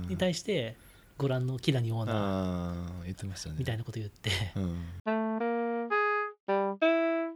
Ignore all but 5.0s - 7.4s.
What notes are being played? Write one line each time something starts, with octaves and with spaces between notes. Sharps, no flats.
A3
A#3
G#4
G3
E4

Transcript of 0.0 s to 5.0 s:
に対してご覧の木谷オーナー言ってましたね。みたいなこと言って、うん。